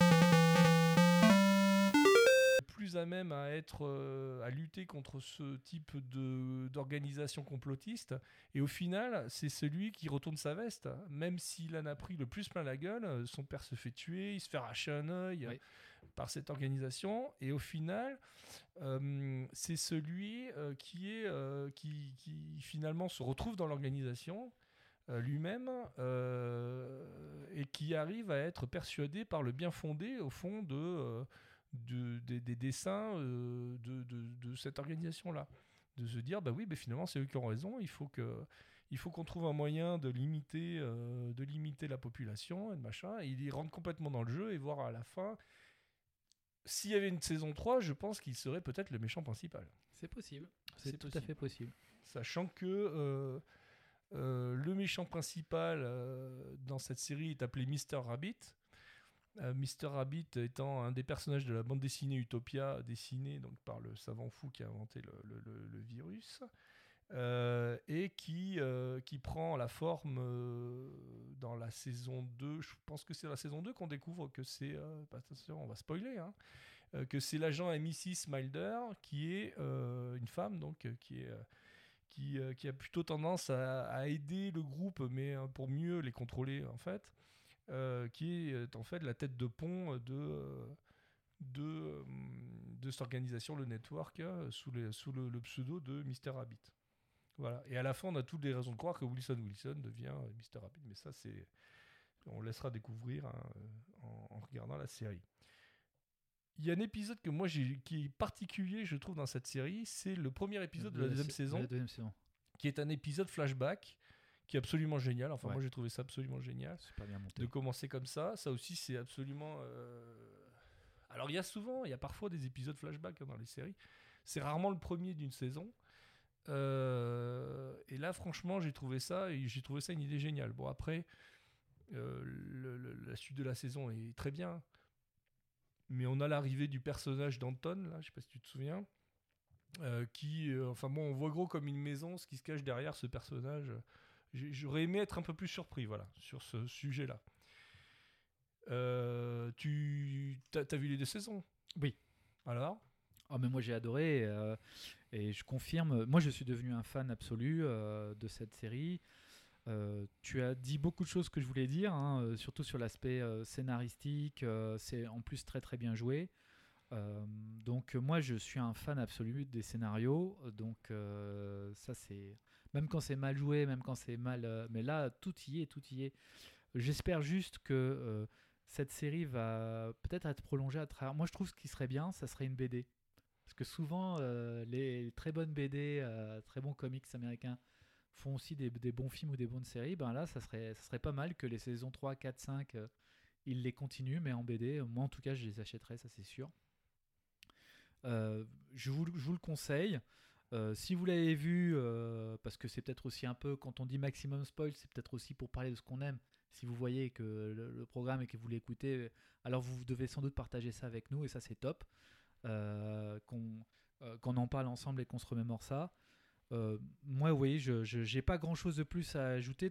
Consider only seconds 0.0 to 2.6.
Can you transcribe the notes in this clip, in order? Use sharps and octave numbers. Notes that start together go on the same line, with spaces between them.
F3
E3
F3
E3
F3
E3
F3
A3
G3
D4
G4
A#4
C5